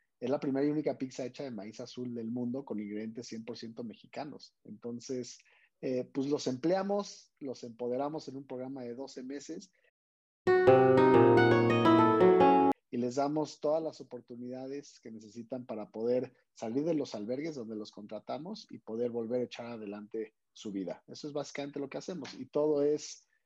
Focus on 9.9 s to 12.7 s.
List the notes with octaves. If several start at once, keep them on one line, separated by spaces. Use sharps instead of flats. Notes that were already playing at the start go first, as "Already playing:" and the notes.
F#4
C3
D#4
A#2
F#5
C#5
D#5
E4
A4
F#3
C#4